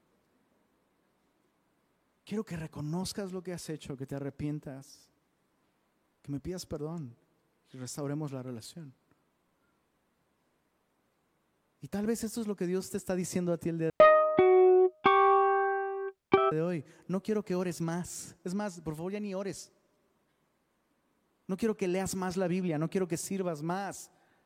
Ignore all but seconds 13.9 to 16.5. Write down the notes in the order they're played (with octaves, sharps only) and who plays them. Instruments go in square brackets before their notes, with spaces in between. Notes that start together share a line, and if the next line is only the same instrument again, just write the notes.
[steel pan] D#5
[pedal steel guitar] F#4
G4 C#6 D6
G4 E5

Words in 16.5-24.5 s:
de hoy. No quiero que ores más. Es más, por favor ya ni ores. No quiero que leas más la Biblia, no quiero que sirvas más.